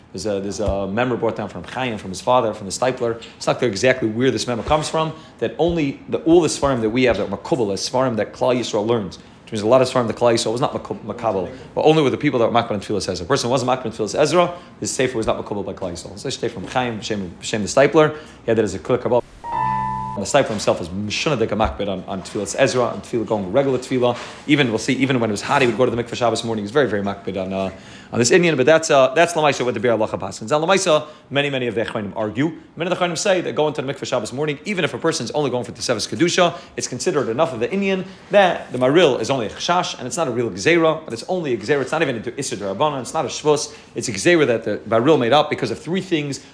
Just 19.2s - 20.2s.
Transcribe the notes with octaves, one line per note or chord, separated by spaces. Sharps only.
A#5
C2 A5 B5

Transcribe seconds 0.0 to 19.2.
There's a, there's a member brought down from Chaim, from his father, from the Steipler. It's not clear exactly where this memo comes from. That only the all the svarim that we have that makubal is svarim that Klal Yisrael learns. Which means a lot of svarim the Kalai, so it was not makabel, but only with the people that were makbal and tefillas Ezra. A person wasn't makbal and tefillas Ezra, his sefer was not makabel by Yisrael. So this from Chaim, Shem, the Steipler. He had that as a kula kabbalah.